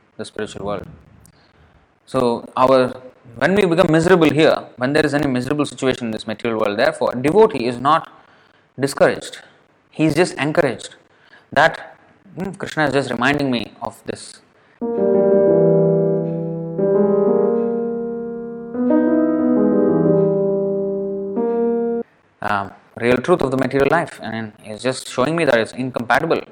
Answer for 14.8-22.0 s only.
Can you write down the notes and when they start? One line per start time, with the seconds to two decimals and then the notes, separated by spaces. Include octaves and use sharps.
14.81 A#3
14.98 G3
15.14 G3
15.31 G3
15.47 E3
16.78 G3
16.95 G#3
17.27 A#3
18.74 B3
18.90 D#4
19.07 E4
19.39 B3
19.56 G#3
19.72 G3
19.88 E3
20.04 G3
21.36 A#3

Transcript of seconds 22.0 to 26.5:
um, real truth of the material life, and is just showing me that it's incompatible.